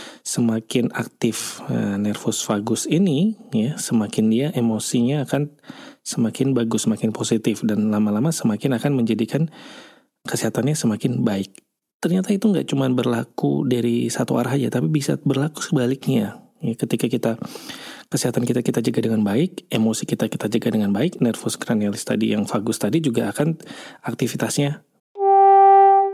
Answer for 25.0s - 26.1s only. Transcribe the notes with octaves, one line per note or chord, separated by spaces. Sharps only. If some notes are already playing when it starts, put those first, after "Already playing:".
G4